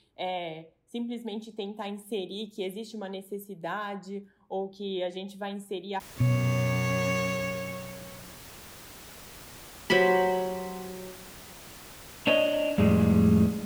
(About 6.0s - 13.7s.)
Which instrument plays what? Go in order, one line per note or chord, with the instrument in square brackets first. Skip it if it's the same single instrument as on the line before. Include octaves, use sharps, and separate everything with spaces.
[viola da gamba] F#2 C#5 [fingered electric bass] B2
[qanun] F#3 G4 C5 B5
[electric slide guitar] D4 C#5 D#5
F2 A2 G3 G#3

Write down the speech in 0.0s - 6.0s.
é, simplesmente tentar inserir que existe uma necessidade ou que a gente vai inserir a